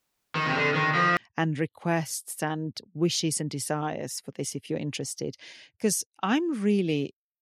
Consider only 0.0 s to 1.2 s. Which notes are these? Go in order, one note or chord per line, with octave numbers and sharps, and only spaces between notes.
D#3
C3
D3
D#3
F3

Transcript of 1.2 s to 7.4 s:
and requests and wishes and desires for this if you're interested, because I'm really